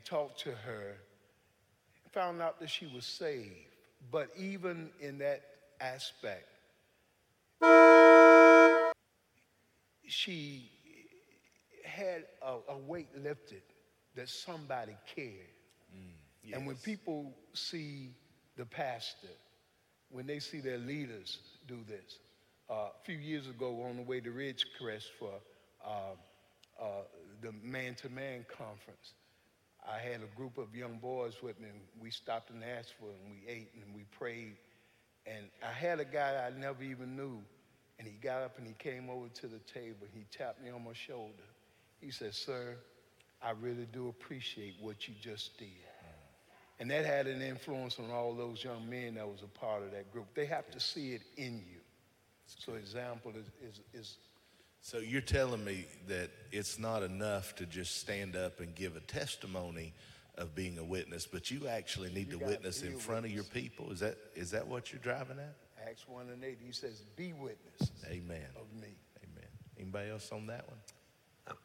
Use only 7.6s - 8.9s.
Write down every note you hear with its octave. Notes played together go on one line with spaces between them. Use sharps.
E4 A#4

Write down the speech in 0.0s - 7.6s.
talked to her found out that she was saved. But even in that aspect,